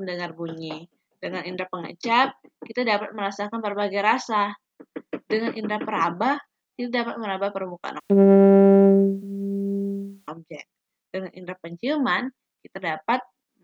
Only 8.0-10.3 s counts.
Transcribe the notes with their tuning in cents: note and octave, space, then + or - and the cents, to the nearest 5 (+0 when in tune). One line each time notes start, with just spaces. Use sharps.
G3 +5
G3 +20